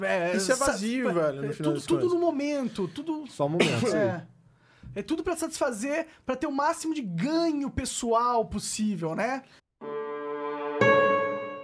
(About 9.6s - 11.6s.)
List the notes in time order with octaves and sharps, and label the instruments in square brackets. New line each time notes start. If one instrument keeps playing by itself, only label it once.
[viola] D3
[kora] C#5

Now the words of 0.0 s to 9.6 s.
é, Isso é sa- vazio, velho, no é tudo, tudo no momento, tudo. Só um momento. É. É tudo pra satisfazer, pra ter o máximo de ganho pessoal possível, né?